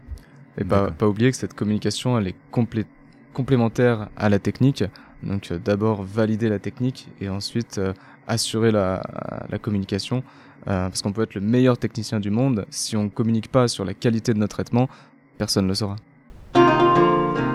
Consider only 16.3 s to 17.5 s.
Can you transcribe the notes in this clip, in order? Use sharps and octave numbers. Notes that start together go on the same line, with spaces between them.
C3 D#3 A#3 F4
D#4
F4
D3 F3 A#3
C3 D#3 A#3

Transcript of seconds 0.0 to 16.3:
Et pas, pas oublier que cette communication, elle est complé- complémentaire à la technique. Donc euh, d'abord valider la technique et ensuite euh, assurer la, la communication. Euh, parce qu'on peut être le meilleur technicien du monde, si on communique pas sur la qualité de notre traitement, personne ne le saura.